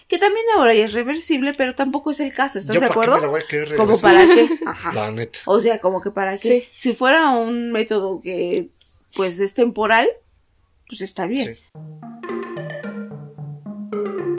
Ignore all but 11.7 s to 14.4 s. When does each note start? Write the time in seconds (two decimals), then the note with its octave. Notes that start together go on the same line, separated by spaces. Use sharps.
11.75 D#3
12.03 A#3
12.23 F4
12.29 A#3 G4
12.43 F4
12.56 D#3 D5
12.70 D5
12.83 G#3 A#4
13.11 D3
13.38 D3
13.66 G#3
13.92 G#3 G#4
14.06 G4
14.18 D3 F4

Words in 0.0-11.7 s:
Que también ahora ya es reversible, pero tampoco es el caso. ¿Estás Yo de para qué acuerdo? me la voy a querer Como para qué. Ajá. La neta. O sea, como que para qué. Sí. Si fuera un método que, pues, es temporal, pues está bien. Sí.